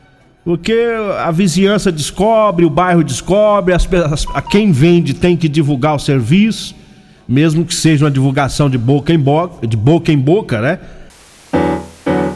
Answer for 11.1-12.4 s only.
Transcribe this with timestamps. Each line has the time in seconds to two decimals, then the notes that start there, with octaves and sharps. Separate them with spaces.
11.53 E2 D3 F#3 B3
12.06 E2 D3 F#3 B3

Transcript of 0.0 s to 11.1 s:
Porque a vizinhança descobre, o bairro descobre, as, as, a quem vende tem que divulgar o serviço, mesmo que seja uma divulgação de boca em boca, de boca em boca, né?